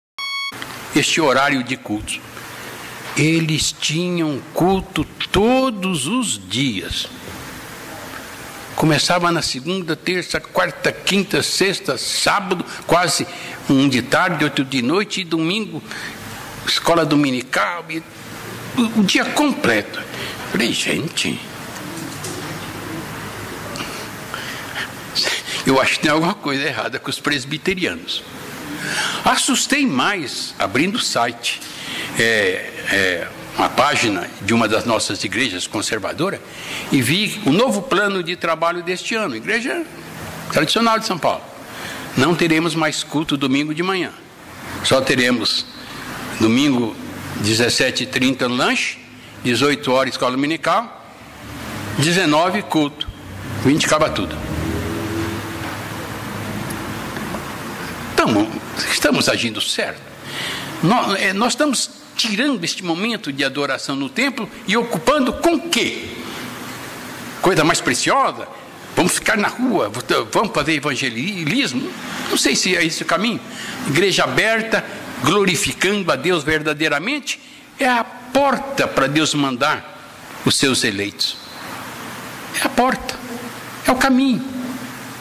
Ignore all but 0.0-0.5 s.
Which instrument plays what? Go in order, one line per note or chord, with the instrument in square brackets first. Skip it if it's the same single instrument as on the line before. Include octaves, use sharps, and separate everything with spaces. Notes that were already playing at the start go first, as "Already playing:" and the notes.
[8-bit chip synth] C#6